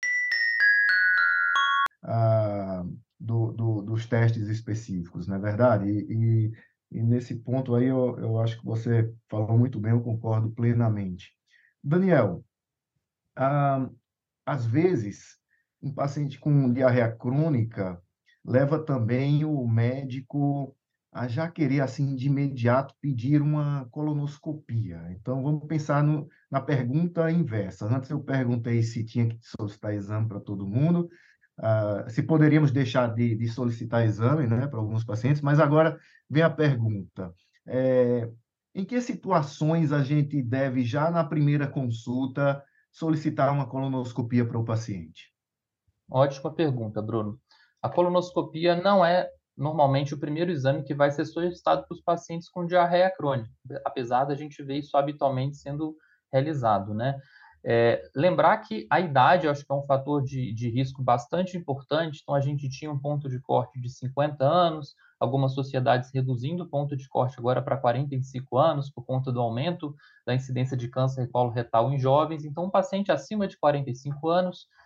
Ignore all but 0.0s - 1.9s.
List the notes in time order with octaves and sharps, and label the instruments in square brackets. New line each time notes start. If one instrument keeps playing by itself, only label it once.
[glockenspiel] B6
A#6
G#6
F#6
F6
C#6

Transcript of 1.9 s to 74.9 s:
ah, do, do, dos testes específicos, não é verdade? E, e, e nesse ponto aí eu, eu acho que você falou muito bem, eu concordo plenamente. Daniel, ah, às vezes, um paciente com diarreia crônica leva também o médico a já querer, assim, de imediato pedir uma colonoscopia. Então, vamos pensar no, na pergunta inversa. Antes eu perguntei se tinha que solicitar exame para todo mundo, uh, se poderíamos deixar de, de, solicitar exame né, para alguns pacientes, mas agora vem a pergunta. É, em que situações a gente deve, já na primeira consulta, solicitar uma colonoscopia para o paciente? Ótima pergunta, Bruno. A colonoscopia não é normalmente o primeiro exame que vai ser solicitado para os pacientes com diarreia crônica, apesar da gente ver isso habitualmente sendo realizado, né? É, lembrar que a idade, acho que é um fator de, de risco bastante importante. Então, a gente tinha um ponto de corte de 50 anos, algumas sociedades reduzindo o ponto de corte agora para 45 anos, por conta do aumento da incidência de câncer colo retal em jovens. Então, um paciente acima de 45 anos,